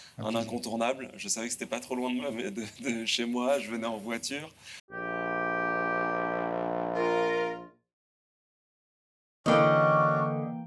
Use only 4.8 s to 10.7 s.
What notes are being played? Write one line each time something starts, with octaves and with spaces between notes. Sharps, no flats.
A#1 G4
F4 A#4
D3 E3 A#3 C#4 D4 F#4 D#5 G5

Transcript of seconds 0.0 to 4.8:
un, incontournable. Je savais que c'était pas trop loin de, de, chez moi. Je venais en voiture.